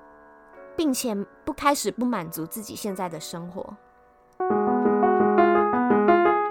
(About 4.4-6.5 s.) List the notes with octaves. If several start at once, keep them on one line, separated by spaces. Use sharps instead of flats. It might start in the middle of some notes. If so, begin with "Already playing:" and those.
Already playing: F#4
G#3
B3
G#3
F#4
G#3
F4
G#4
B3
G#3
F4
G#4